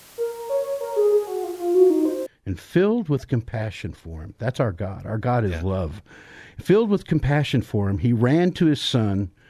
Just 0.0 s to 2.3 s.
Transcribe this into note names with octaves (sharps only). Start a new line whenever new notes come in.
A#4
C#5
A#4
G#4
G#4
F#4
F4
F4
F#4
D#4
C5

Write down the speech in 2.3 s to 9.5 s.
and filled with compassion for him. That's our God. Our God is yeah. love. Filled with compassion for him, he ran to his son,